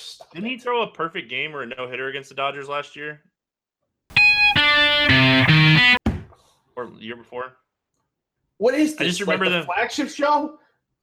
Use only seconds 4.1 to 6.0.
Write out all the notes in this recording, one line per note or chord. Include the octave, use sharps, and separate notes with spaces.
G#5
D4
C3
D#3
B3